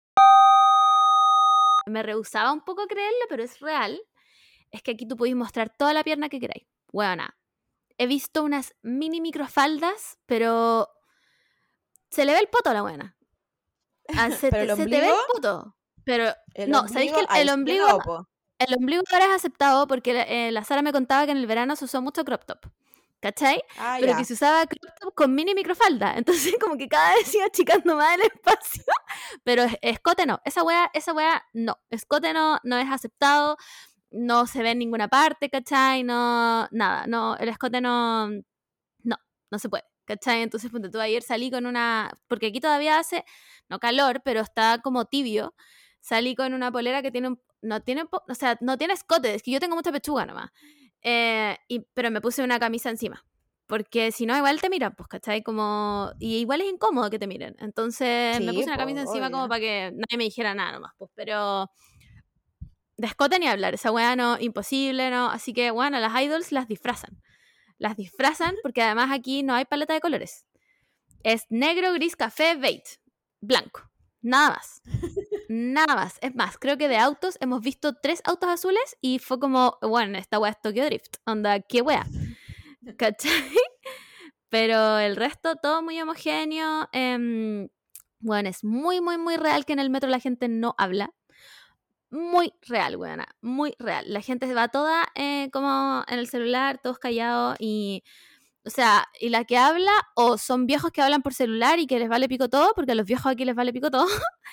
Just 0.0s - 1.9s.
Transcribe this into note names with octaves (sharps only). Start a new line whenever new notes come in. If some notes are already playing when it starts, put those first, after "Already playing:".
G5 D#6